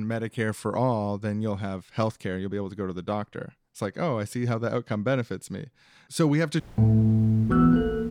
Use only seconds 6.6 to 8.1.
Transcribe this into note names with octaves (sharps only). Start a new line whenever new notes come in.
C#2 A2 A3
G#1 C#2 E3 B3 E6 F#6
A#3 A4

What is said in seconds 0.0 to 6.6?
Medicare for all, then you'll have healthcare, you'll be able to go to the doctor. It's like, oh, I see how the outcome benefits me. So we have to